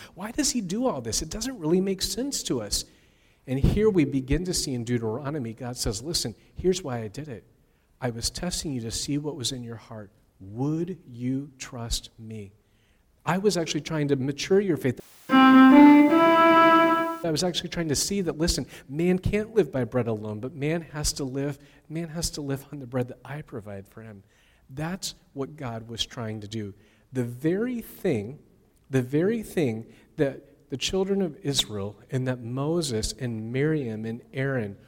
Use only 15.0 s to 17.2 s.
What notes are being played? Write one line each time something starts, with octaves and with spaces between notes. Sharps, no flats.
C4
D4
E4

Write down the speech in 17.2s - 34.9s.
I was actually trying to see that listen, man can't live by bread alone, but man has to live, man has to live on the bread that I provide for him. That's what God was trying to do. The very thing, the very thing that the children of Israel and that Moses and Miriam and Aaron